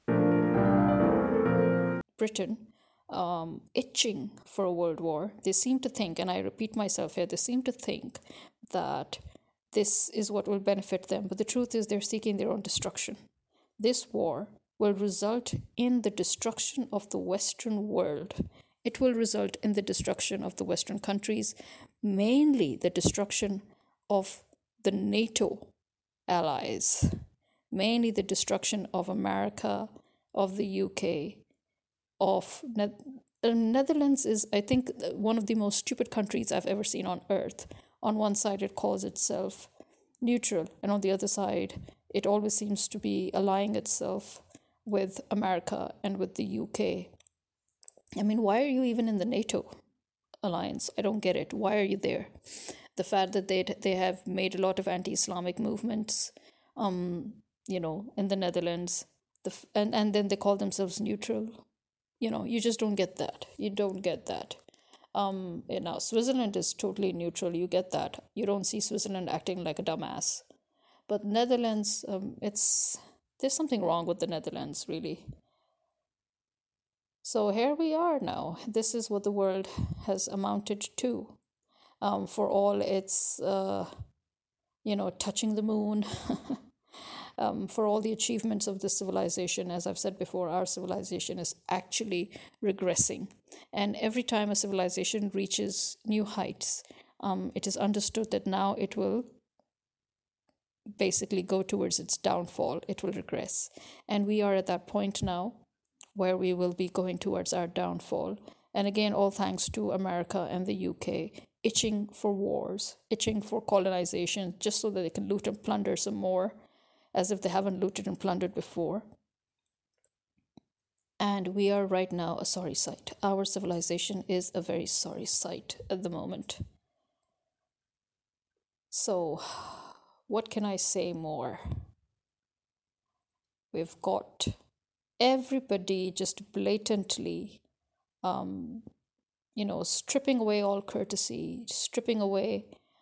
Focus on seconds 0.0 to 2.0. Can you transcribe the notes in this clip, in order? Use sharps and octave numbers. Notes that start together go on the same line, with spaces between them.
A#2 F3 A3 D4 A#4
A#4
A#4
A#4
C2 A#2 G3 D4 G5
G5
F5
D5
E2 E3 A3 C4 A#4
A4
A#4
A4
A#2 F3 C4 A#4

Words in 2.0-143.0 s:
Britain um, itching for a world war. They seem to think, and I repeat myself here, they seem to think that this is what will benefit them. But the truth is, they're seeking their own destruction. This war will result in the destruction of the Western world it will result in the destruction of the Western countries, mainly the destruction of the NATO allies, mainly the destruction of America, of the UK, of ne- the Netherlands is, I think, one of the most stupid countries I've ever seen on earth. On one side, it calls itself neutral, and on the other side, it always seems to be allying itself with America and with the UK. I mean, why are you even in the NATO alliance? I don't get it. Why are you there? The fact that they they have made a lot of anti-Islamic movements, um, you know, in the Netherlands, the and and then they call themselves neutral. You know, you just don't get that. You don't get that. Um, you know, Switzerland is totally neutral. You get that. You don't see Switzerland acting like a dumbass. But Netherlands, um, it's there's something wrong with the Netherlands, really. So here we are now. This is what the world has amounted to. Um, for all its, uh, you know, touching the moon, um, for all the achievements of the civilization, as I've said before, our civilization is actually regressing. And every time a civilization reaches new heights, um, it is understood that now it will basically go towards its downfall, it will regress. And we are at that point now where we will be going towards our downfall. And again, all thanks to America and the UK itching for wars, itching for colonization, just so that they can loot and plunder some more, as if they haven't looted and plundered before. And we are right now a sorry sight. Our civilization is a very sorry sight at the moment. So, what can I say more? We've got everybody just blatantly, um, you know, stripping away all courtesy, stripping away